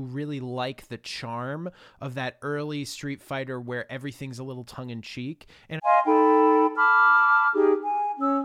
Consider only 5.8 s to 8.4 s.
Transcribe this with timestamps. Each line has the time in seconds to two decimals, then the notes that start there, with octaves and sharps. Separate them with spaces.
5.84 D#5 F5 G#5 C6
6.06 D#4 A4 G5 B5
6.76 A5 B5 D6 F6
7.56 D#4 G4 G#4
7.82 G#5
8.18 C#4 E6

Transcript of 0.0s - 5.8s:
really like the charm of that early Street Fighter where everything's a little tongue in cheek. And